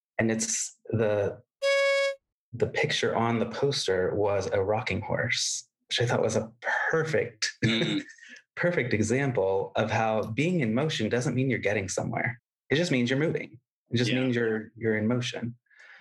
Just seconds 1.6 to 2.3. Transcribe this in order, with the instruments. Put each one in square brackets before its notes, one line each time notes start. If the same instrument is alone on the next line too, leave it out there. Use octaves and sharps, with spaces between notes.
[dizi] C#5